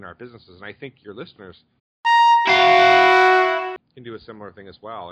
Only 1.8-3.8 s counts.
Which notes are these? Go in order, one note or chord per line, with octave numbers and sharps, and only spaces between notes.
A#5
E4 F#4 F5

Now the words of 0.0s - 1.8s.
our businesses. And I think your listeners